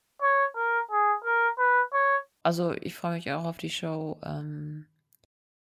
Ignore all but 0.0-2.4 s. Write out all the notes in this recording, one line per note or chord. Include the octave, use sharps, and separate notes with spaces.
C#5
A#4
G#4
A#4
B4
C#5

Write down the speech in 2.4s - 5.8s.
Also, ich freue mich auch auf die Show, ähm